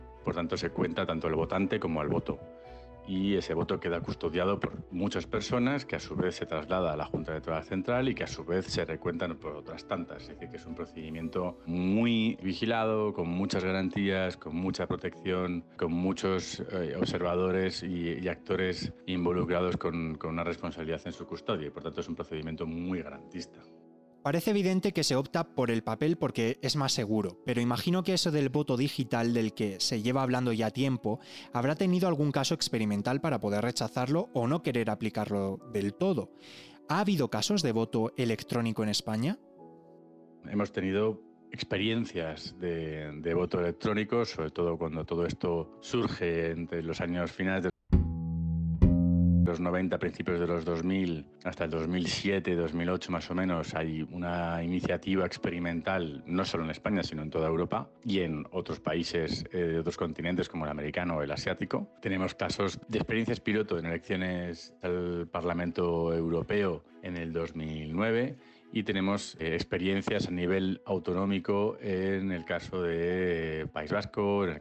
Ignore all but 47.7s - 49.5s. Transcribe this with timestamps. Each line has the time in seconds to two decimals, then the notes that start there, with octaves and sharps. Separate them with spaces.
47.93 E2
48.82 F2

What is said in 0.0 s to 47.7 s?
por tanto se cuenta tanto el votante como el voto y ese voto queda custodiado por muchas personas que a su vez se traslada a la Junta Electoral Central y que a su vez se recuentan por otras tantas. Es decir, que es un procedimiento muy vigilado, con muchas garantías, con mucha protección, con muchos eh, observadores y, actores involucrados con, con una responsabilidad en su custodia y por tanto es un procedimiento muy garantista. Parece evidente que se opta por el papel porque es más seguro, pero imagino que eso del voto digital del que se lleva hablando ya tiempo habrá tenido algún caso experimental para poder rechazarlo o no querer aplicarlo del todo. ¿Ha habido casos de voto electrónico en España? Hemos tenido experiencias de, voto electrónico, sobre todo cuando todo esto surge entre los años finales de